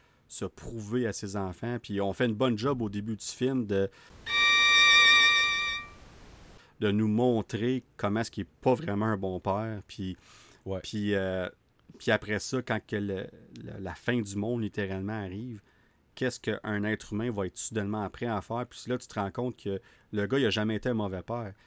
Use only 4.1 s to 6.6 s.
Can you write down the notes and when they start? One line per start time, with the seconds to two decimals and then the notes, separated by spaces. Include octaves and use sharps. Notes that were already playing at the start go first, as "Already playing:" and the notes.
4.31 D6 A#6